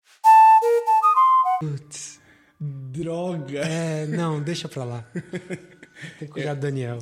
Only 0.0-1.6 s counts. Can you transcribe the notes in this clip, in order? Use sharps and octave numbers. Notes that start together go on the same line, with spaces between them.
A5
A#4
A5
D#6
C6
F#5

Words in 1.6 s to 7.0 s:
putz. Droga! É, não, deixa pra lá. Tem que cuidar do Daniel.